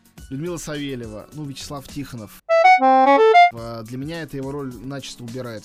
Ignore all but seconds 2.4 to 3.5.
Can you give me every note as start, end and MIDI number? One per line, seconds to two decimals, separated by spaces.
2.50 2.62 76
2.64 2.74 78
2.80 3.06 60
3.06 3.17 61
3.18 3.30 69
3.34 3.43 77